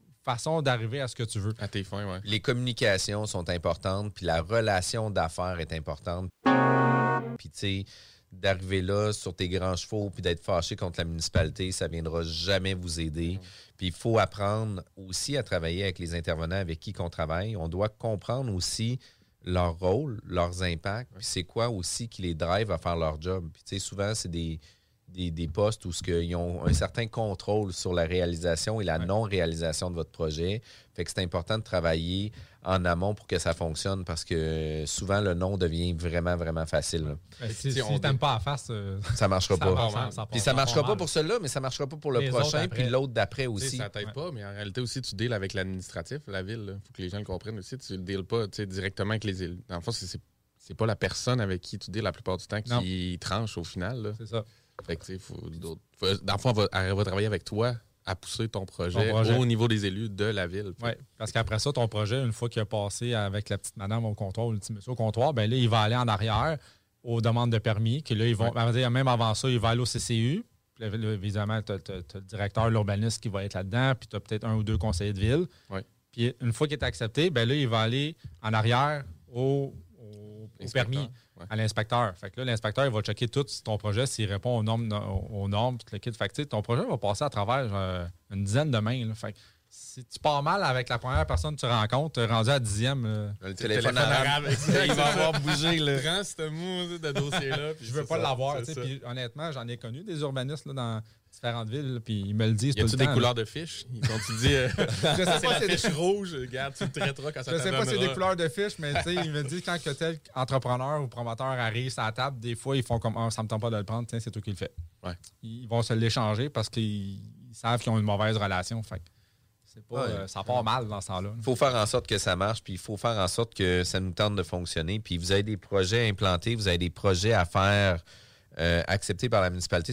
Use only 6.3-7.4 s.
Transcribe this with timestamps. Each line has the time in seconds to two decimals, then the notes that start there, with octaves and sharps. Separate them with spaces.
6.46 C3 A#3 C4 D#4 F#4 G#4 C#5 G5